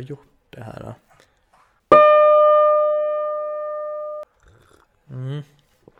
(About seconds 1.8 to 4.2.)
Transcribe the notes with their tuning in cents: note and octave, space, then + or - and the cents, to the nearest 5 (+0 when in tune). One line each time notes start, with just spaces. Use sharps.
D5 +45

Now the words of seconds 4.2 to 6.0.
Mm.